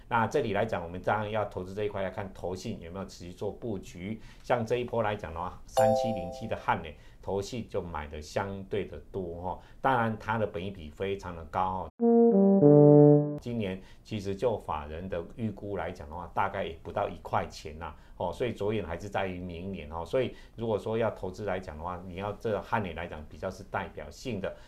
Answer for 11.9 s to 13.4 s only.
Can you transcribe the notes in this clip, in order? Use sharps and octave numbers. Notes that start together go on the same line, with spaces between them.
A#3
G3
D3